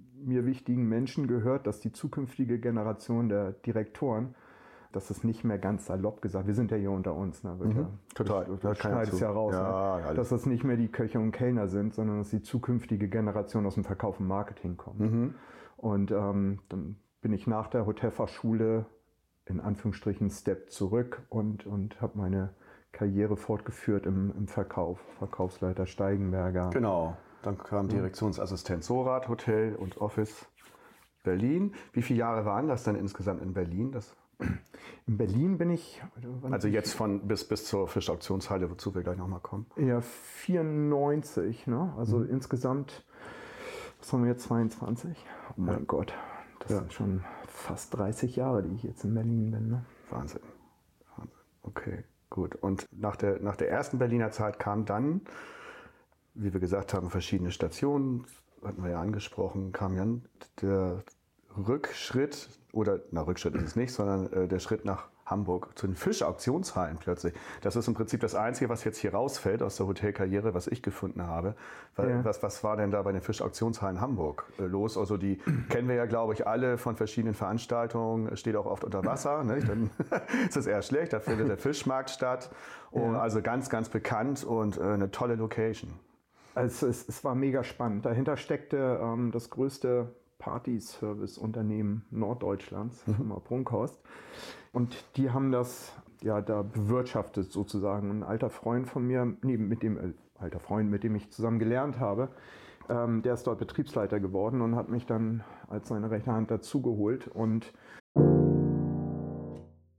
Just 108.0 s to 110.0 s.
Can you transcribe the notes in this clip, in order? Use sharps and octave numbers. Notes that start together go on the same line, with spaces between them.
F2 D3 F3 A#3 G4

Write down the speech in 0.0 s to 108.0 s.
mir wichtigen Menschen gehört, dass die zukünftige Generation der Direktoren, das ist nicht mehr ganz salopp gesagt, wir sind ja hier unter uns, ne? Wird ja, total. Du, du schneidest zu. ja raus, Ja, ne? dass das nicht mehr die Köche und Kellner sind, sondern dass die zukünftige Generation aus dem Verkauf und Marketing kommt. Mhm. Und ähm, dann bin ich nach der Hotelfachschule in Anführungsstrichen Step zurück und, und habe meine Karriere fortgeführt im, im Verkauf. Verkaufsleiter Steigenberger. Genau. Dann kam Direktionsassistent Sorat, Hotel und Office Berlin. Wie viele Jahre waren das denn insgesamt in Berlin? Das, In Berlin bin ich. also jetzt von bis, bis zur Fischauktionshalle, wozu wir gleich nochmal kommen. Ja, 94, ne? Also Mhm. insgesamt, was haben wir jetzt, 22? Oh mein Gott, das Ja. sind schon fast 30 Jahre, die ich jetzt in Berlin bin. Ne? Wahnsinn. Wahnsinn. Okay, gut. Und nach der, nach der ersten Berliner Zeit kam dann, wie wir gesagt haben, verschiedene Stationen, hatten wir ja angesprochen, kam dann der Rückschritt, oder, na, Rückschritt ist es nicht, sondern äh, der Schritt nach Hamburg zu den Fischauktionshallen plötzlich. Das ist im Prinzip das Einzige, was jetzt hier rausfällt aus der Hotelkarriere, was ich gefunden habe. Weil, Ja. was, was war denn da bei den Fischauktionshallen Hamburg äh, los? Also die kennen wir ja, glaube ich, alle von verschiedenen Veranstaltungen, steht auch oft unter Wasser. Ne? Dann ist es eher schlecht, da findet der Fischmarkt statt. Und Ja. Also ganz, ganz bekannt und äh, eine tolle Location. Also es, es war mega spannend. Dahinter steckte ähm, das größte Party-Service-Unternehmen Norddeutschlands, mhm. Firma Brunkhorst. Und die haben das ja da bewirtschaftet sozusagen. Ein alter Freund von mir, nee, mit dem, äh, alter Freund, mit dem ich zusammen gelernt habe, ähm, der ist dort Betriebsleiter geworden und hat mich dann als seine rechte Hand dazugeholt. Und